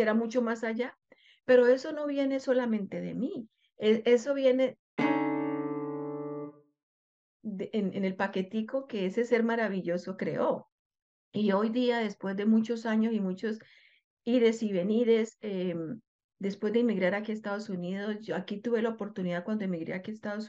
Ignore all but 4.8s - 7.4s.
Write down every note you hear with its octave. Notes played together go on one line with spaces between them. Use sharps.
D3 C#4 D#4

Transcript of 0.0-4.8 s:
era mucho más allá. Pero eso no viene solamente de mí, e, eso viene